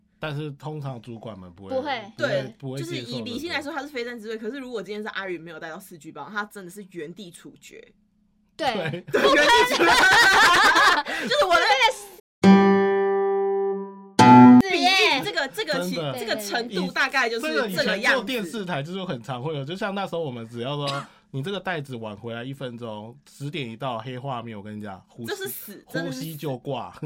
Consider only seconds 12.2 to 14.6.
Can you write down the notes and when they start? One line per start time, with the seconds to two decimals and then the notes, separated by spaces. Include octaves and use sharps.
12.44 G3
14.19 B2